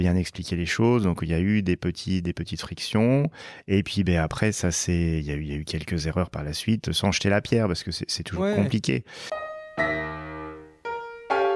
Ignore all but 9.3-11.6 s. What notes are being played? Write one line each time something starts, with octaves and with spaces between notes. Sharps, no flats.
D#5
D#2 E5 A#6 B6
A#4
C#4 G4 A4 C#5 F5 G#5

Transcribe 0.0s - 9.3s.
bien expliqué les choses, donc il y a eu des petits des petites frictions. Et puis ben après ça c'est il y a eu il y a eu quelques erreurs par la suite sans jeter la pierre parce que c'est toujours compliqué,